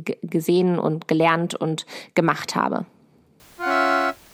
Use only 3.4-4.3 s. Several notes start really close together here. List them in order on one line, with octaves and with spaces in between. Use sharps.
F4 F#5 C#4 E5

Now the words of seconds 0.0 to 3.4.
gesehen und gelernt und gemacht habe.